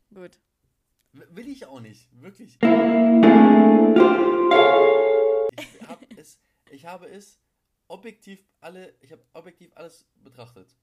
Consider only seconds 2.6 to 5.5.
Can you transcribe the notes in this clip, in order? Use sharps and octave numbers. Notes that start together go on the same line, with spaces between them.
A#3 E4
A3 A#3 C4 D4 E4 G#4
F4 G4 C5
G#4 A4 C#5 F5